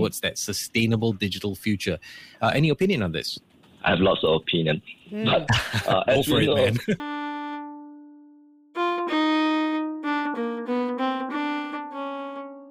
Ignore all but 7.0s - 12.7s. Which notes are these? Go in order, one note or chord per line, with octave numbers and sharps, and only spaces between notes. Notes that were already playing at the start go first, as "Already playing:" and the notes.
Already playing: D4
F4
D#4
D4
A#3
B3
C4
D4
C#4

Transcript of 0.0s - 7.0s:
towards that sustainable digital future? Uh, any opinion on this? I have lots of opinion. Mm. But uh, as you know,